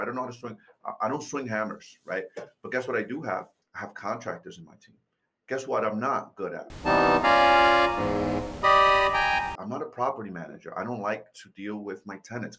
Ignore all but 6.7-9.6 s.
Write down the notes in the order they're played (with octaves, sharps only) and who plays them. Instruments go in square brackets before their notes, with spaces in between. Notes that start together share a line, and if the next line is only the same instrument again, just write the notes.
[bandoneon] C3 E3 G3 B3 D#4 A5
C#4 F4 D5 F5 G#5 A#5
E2 G#2
G4 D5 D#5 B5 D#6
G5 G#5 A#5